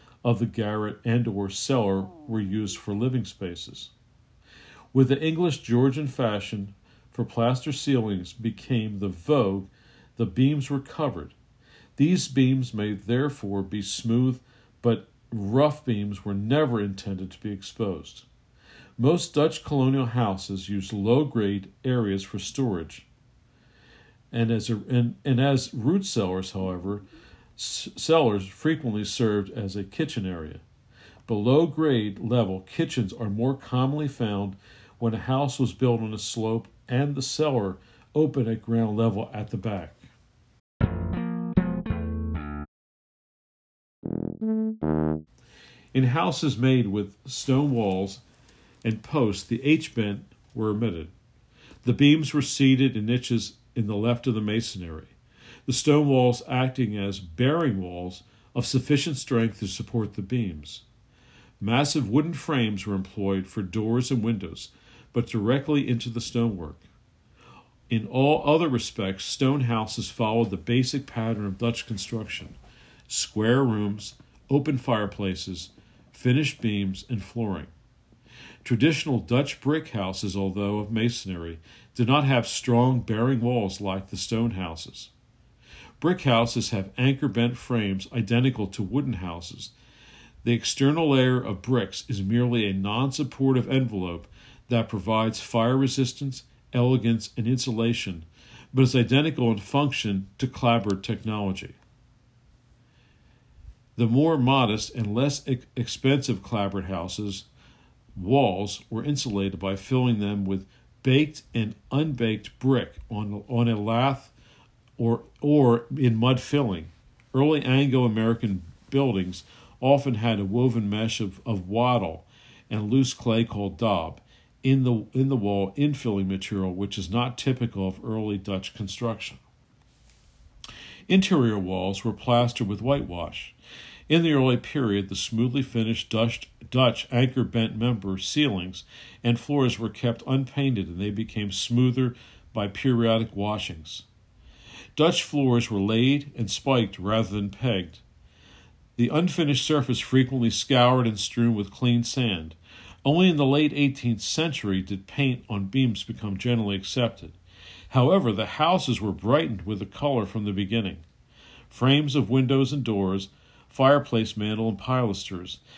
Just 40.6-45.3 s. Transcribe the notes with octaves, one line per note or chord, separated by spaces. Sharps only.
A1 F2
F3 A#3
E1 F3 G#3 B3
E2 A3
D2
E1
A3
D#2